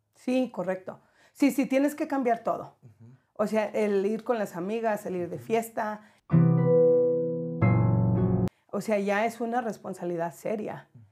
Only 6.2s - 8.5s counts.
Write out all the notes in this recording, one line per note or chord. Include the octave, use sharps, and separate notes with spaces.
C3 E3 B3 D6
B4
F#1 A#2 C#4 E6 C7
A#1 F#4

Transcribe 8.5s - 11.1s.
o sea, ya es una responsabilidad seria.